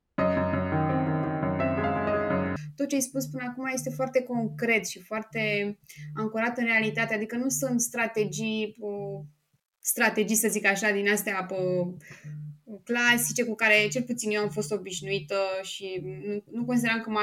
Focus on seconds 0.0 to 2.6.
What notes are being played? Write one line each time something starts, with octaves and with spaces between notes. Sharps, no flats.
F#2 D#5
F#2
F#2
D#3
C4
D#3
D#3
F#2
C4 E5
G#3
F5
G#3
D#5
G#3
F#2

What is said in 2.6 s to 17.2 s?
tot ce ai spus până acum este foarte concret și foarte ancorat în realitate, adică nu sunt strategii uh, strategii, să zic așa, din astea clasice cu care cel puțin eu am fost obișnuită și nu, nu consideram că mă